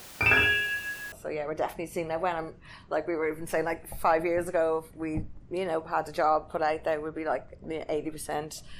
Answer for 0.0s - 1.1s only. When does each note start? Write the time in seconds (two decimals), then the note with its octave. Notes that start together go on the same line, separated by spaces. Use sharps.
0.21 D7
0.26 E7
0.31 G#6
0.37 F7